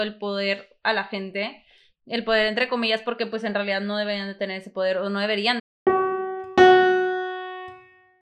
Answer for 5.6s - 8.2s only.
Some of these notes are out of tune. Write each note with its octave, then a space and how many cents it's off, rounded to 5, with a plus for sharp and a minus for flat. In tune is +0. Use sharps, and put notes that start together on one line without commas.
F#4 +35
F#4 -5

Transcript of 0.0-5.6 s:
el poder a la gente. El poder entre comillas porque pues en realidad no deberían de tener ese poder o no deberían